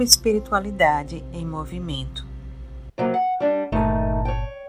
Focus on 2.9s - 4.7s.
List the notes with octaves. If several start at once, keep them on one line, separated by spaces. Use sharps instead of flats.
C3 F#3 A#3
F#5
G3 D4
G1 A#2 D#3 A3 D#4 A5
C#5 G5